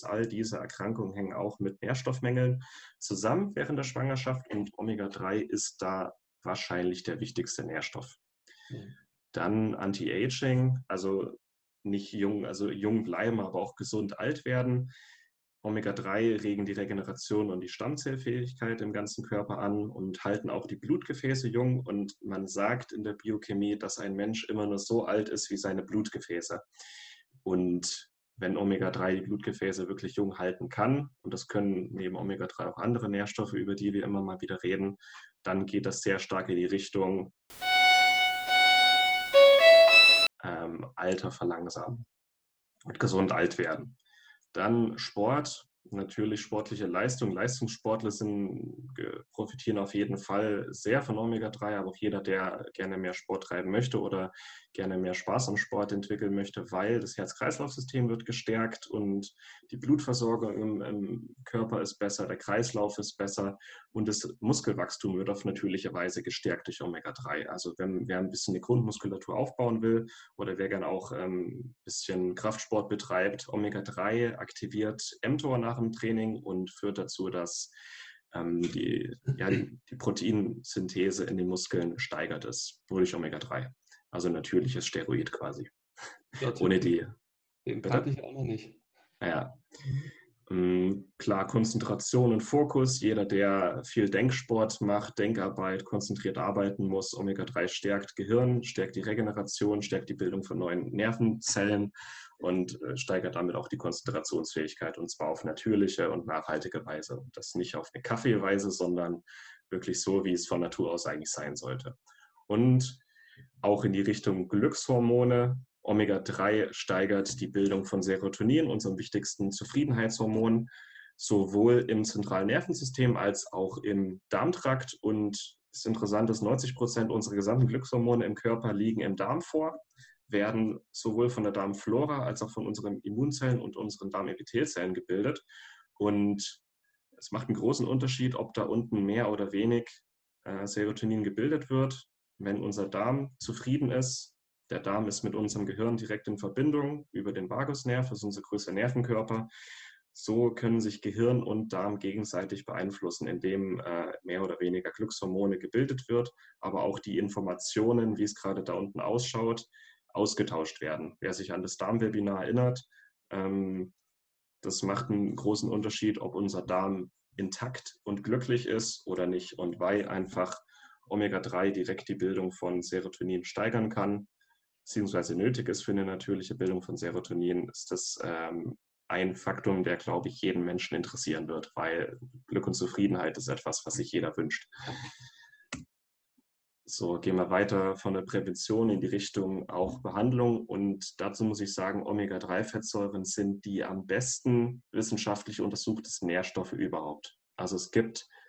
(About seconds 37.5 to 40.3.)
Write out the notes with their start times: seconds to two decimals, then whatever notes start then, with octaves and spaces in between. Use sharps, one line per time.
37.64 F#5
38.49 F#5
39.34 C#5
39.61 E5
39.90 E6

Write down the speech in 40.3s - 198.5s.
ähm, Alter verlangsamen und gesund alt werden. Dann Sport, natürlich sportliche Leistung. Leistungssportler sind, profitieren auf jeden Fall sehr von Omega-3, aber auch jeder, der gerne mehr Sport treiben möchte oder gerne mehr Spaß am Sport entwickeln möchte, weil das Herz-Kreislauf-System wird gestärkt und die Blutversorgung im, im, Körper ist besser, der Kreislauf ist besser und das Muskelwachstum wird auf natürliche Weise gestärkt durch Omega-3. Also wenn wer ein bisschen die Grundmuskulatur aufbauen will oder wer gerne auch ein ähm, bisschen Kraftsport betreibt, Omega-3 aktiviert mTOR nach dem Training und führt dazu, dass ähm, die, ja, die, die Proteinsynthese in den Muskeln steigert ist, durch Omega-3. Also natürliches Steroid quasi. Ja, Ohne die. Den kannte ich auch noch nicht. Ja. Ähm, klar, Konzentration und Fokus. Jeder, der viel Denksport macht, Denkarbeit, konzentriert arbeiten muss, Omega-3 stärkt Gehirn, stärkt die Regeneration, stärkt die Bildung von neuen Nervenzellen und äh, steigert damit auch die Konzentrationsfähigkeit und zwar auf natürliche und nachhaltige Weise. Das nicht auf eine Kaffeeweise, sondern wirklich so, wie es von Natur aus eigentlich sein sollte. Und auch in die Richtung Glückshormone, Omega-3 steigert die Bildung von Serotonin, unserem wichtigsten Zufriedenheitshormon, sowohl im zentralen Nervensystem als auch im Darmtrakt. Und das Interessante ist, 90 Prozent unserer gesamten Glückshormone im Körper liegen im Darm vor, werden sowohl von der Darmflora als auch von unseren Immunzellen und unseren Darmepithelzellen gebildet. Und es macht einen großen Unterschied, ob da unten mehr oder wenig äh, Serotonin gebildet wird. Wenn unser Darm zufrieden ist, der Darm ist mit unserem Gehirn direkt in Verbindung über den Vagusnerv, das ist unser größter Nervenkörper. So können sich Gehirn und Darm gegenseitig beeinflussen, indem äh, mehr oder weniger Glückshormone gebildet wird, aber auch die Informationen, wie es gerade da unten ausschaut, ausgetauscht werden. Wer sich an das Darmwebinar erinnert, ähm, das macht einen großen Unterschied, ob unser Darm intakt und glücklich ist oder nicht und weil einfach Omega-3 direkt die Bildung von Serotonin steigern kann beziehungsweise nötig ist für eine natürliche Bildung von Serotonin, ist das ähm, ein Faktum, der, glaube ich, jeden Menschen interessieren wird, weil Glück und Zufriedenheit ist etwas, was sich jeder wünscht. So, gehen wir weiter von der Prävention in die Richtung auch Behandlung. Und dazu muss ich sagen, Omega-3-Fettsäuren sind die am besten wissenschaftlich untersuchtesten Nährstoffe überhaupt. Also es gibt